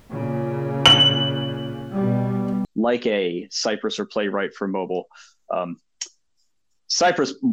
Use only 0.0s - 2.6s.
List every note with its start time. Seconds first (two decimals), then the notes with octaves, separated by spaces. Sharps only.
0.10 A#2 C#3
0.86 F#7
1.94 B2 G3